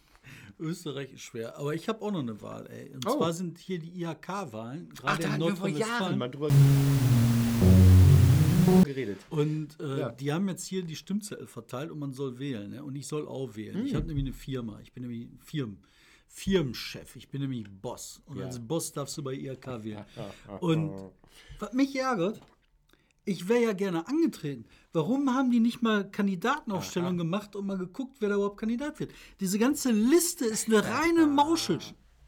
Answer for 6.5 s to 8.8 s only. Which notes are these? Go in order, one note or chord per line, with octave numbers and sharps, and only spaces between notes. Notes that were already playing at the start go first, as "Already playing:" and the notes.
Already playing: C#3
B2
A#2
F#2
C#3
B2
D#3
F#3
F#3